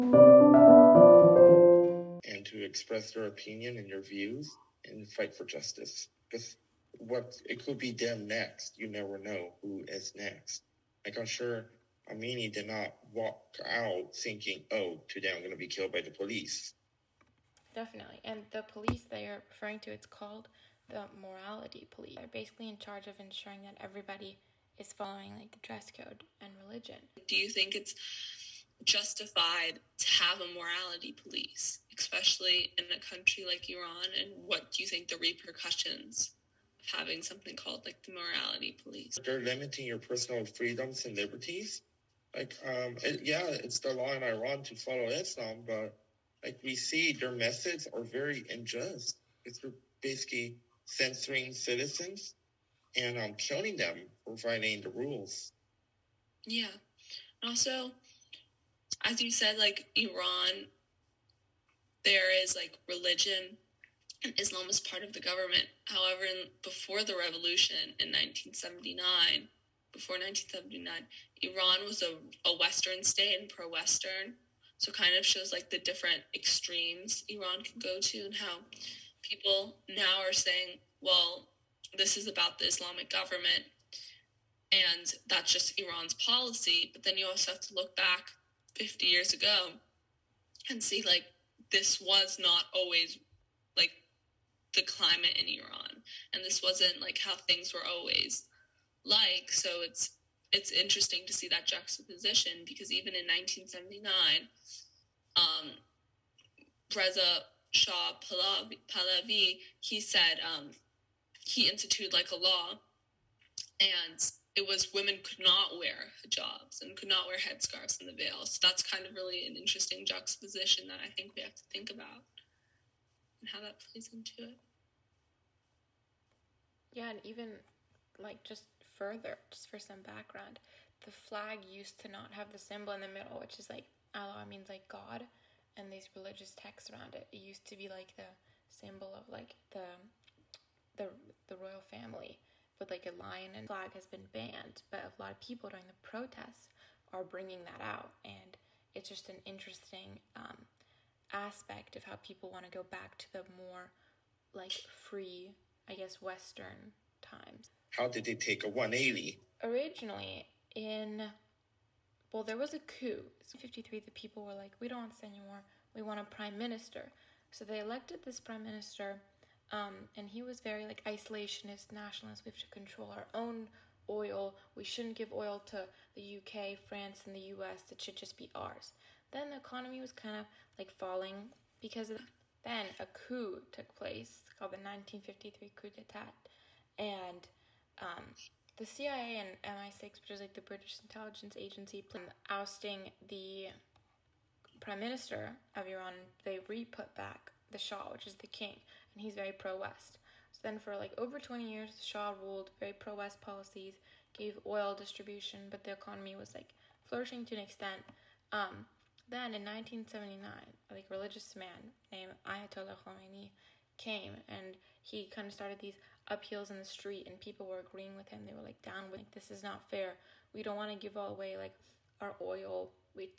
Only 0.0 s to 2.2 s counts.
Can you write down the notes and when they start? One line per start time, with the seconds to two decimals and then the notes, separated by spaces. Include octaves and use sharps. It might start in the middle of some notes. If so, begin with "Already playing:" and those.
Already playing: B3
0.13 C3 D5
0.40 D4
0.54 E5
0.68 B3
0.95 F3 D5
1.22 F3
1.36 C5
1.49 F3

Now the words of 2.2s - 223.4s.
and to express their opinion and their views and fight for justice. Because what it could be them next. You never know who is next. Like I'm sure Amini did not walk out thinking, "Oh, today I'm going to be killed by the police." Definitely. And the police that you're referring to, it's called the morality police. They're basically in charge of ensuring that everybody is following like the dress code and religion. Do you think it's justified to have a morality police, especially in a country like Iran? And what do you think the repercussions of having something called like the morality police? They're limiting your personal freedoms and liberties. Like, um, it, yeah, it's the law in Iran to follow Islam, but like we see their methods are very unjust. It's basically censoring citizens and um, killing them for violating the rules. Yeah. Also, as you said, like Iran, there is like religion and Islam is part of the government. However, in, before the revolution in 1979, before 1979, Iran was a, a Western state and pro Western so kind of shows like the different extremes Iran can go to and how people now are saying, well, this is about the Islamic government and that's just Iran's policy. But then you also have to look back 50 years ago and see like this was not always like the climate in Iran, and this wasn't like how things were always like. So it's it's interesting to see that juxtaposition because even in 1979, um, Reza Shah Pahlavi, he said um, he instituted like a law, and it was women could not wear hijabs and could not wear headscarves and the veil. So that's kind of really an interesting juxtaposition that I think we have to think about and how that plays into it. Yeah, and even like just further, just for some background, the flag used to not have the symbol in the middle, which is like Allah means like God, and these religious texts around it. It used to be like the symbol of like the the the royal family with like a lion and flag has been banned, but a lot of people during the protests are bringing that out, and it's just an interesting um, aspect of how people want to go back to the more like free, I guess, Western times. How did they take a 180? Originally, in well, there was a coup. In 53, the people were like, we don't want this anymore. We want a prime minister. So they elected this prime minister, um, and he was very like isolationist, nationalist. We have to control our own oil. We shouldn't give oil to the UK, France, and the US. It should just be ours. Then the economy was kind of like falling because then a coup took place called the 1953 coup d'etat, and um, the CIA and MI6, which is like the British intelligence agency, ousting the prime minister of Iran. They re-put back the Shah, which is the king, and he's very pro-West. So then, for like over 20 years, the Shah ruled very pro-West policies, gave oil distribution, but the economy was like flourishing to an extent. Um, then in 1979, like religious man named Ayatollah Khomeini came and he kind of started these uphills in the street and people were agreeing with him. They were like down with like, this is not fair. We don't want to give all away like our oil. We